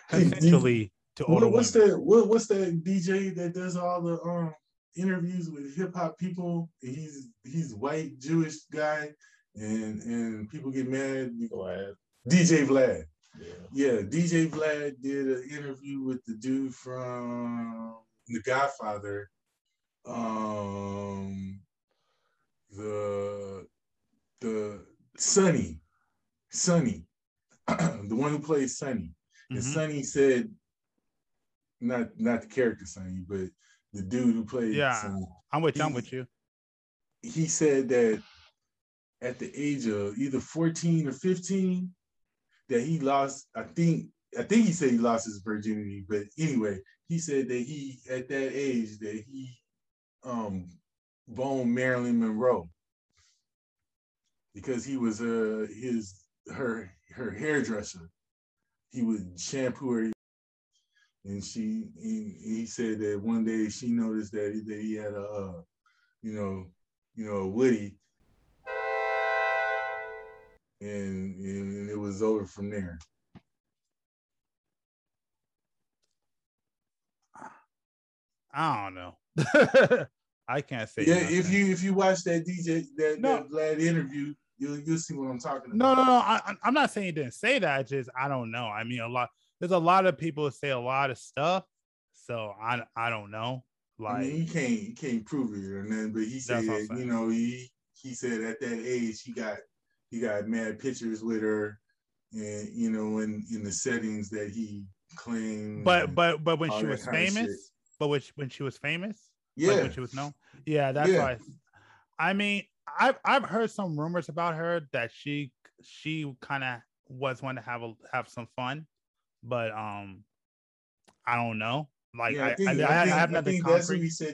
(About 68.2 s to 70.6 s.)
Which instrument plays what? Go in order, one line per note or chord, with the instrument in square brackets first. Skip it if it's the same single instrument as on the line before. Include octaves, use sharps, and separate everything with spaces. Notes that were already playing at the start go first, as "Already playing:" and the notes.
[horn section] A4 B4 C5 E5 G5